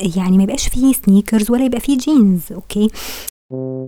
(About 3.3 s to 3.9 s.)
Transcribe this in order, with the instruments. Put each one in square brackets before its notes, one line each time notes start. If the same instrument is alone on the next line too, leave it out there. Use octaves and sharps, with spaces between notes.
[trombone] C3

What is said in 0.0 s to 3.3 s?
يعني ما يبقاش فيه sneakers ولا يبقى فيه جينز okay؟